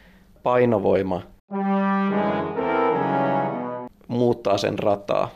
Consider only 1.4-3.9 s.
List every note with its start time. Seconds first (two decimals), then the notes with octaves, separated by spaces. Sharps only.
1.51 G3
2.09 F#2 D3 E3 G#3
2.55 E2 E3 C4 A4 A#4
2.92 C#3 E3 F#3 G3 C#4 D#4
3.49 B2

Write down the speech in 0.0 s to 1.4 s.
painovoima